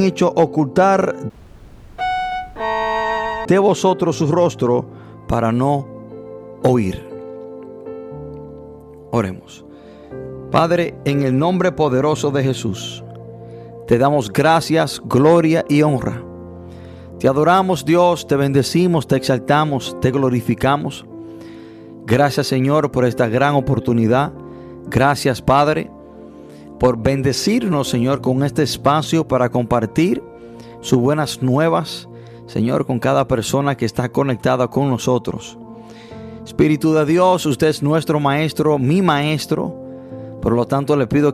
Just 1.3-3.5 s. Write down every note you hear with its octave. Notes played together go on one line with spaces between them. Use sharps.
F#5
A3 A#5